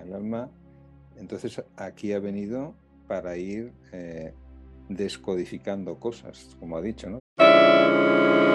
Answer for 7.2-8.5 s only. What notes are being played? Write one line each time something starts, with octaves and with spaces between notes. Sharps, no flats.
D3 F3 G#3 C#4 E4 D5 E5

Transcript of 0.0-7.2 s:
El alma, entonces aquí ha venido para ir eh, descodificando cosas, como ha dicho, ¿no?